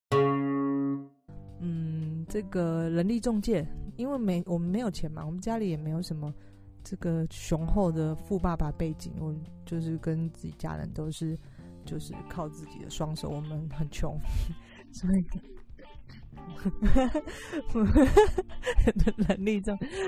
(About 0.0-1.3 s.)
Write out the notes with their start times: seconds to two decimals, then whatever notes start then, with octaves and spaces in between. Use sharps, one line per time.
0.12 C#3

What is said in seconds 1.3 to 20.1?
嗯，这个人力中介，因为没我们没有钱嘛，我们家里也没有什么。这个雄厚的富爸爸背景，我就是跟自己家人都是，就是靠自己的双手，我们很穷，所以能力中